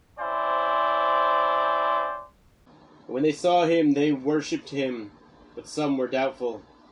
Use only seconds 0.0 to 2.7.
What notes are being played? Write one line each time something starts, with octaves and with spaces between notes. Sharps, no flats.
C4 C#4 E4 C5 D5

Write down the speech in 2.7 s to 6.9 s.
When they saw him, they worshipped him, but some were doubtful.